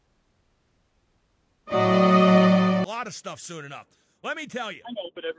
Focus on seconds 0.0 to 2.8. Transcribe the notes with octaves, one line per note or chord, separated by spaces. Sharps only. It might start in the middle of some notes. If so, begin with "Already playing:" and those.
A2 F#3 D5 D#5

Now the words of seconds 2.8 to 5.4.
lot of stuff soon enough. Let me tell you. I know, but.